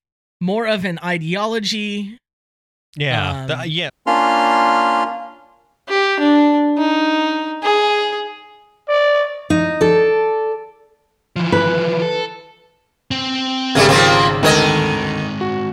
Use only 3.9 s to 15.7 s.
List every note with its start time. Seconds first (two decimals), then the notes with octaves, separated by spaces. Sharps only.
4.07 A#3 C#4 D4 F4 C6 F6
5.88 G4
6.19 D4
6.78 D#4
7.63 G#4
8.88 D5
9.50 D#4
9.81 A4 D5
11.36 E3 F3
11.52 B4
12.02 A4
13.11 C4
13.75 G#1 C#3 G3 A3 A#3 G#6
13.89 F3 A#3 C4 A#4 F5
14.43 D2 D#3 G#3 C4 A4 A#4 D#5 G#6
15.41 F#4